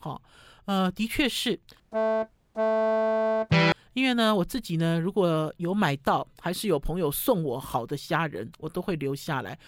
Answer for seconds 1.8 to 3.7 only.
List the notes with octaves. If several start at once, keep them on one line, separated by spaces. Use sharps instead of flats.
A3
A3
E3 G3